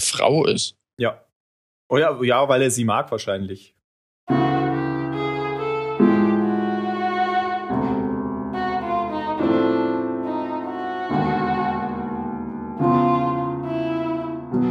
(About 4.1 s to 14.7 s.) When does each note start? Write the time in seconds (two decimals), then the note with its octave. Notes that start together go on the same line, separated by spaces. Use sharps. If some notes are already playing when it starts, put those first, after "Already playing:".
4.29 D2 C#3 E3 F#4
4.71 G4
5.14 G#4
5.57 A4
5.99 A2 F3 G#3 G4
6.41 F#4
7.69 E1 D2 C3
8.54 F#4
8.82 F4
9.10 D#4
9.39 A2 F3 A3 C4 D4
10.25 D#4
10.67 F#4
11.09 E1 D#2 D3
12.79 E2 C#3 F3 F4
13.64 E4
14.51 B2 F#3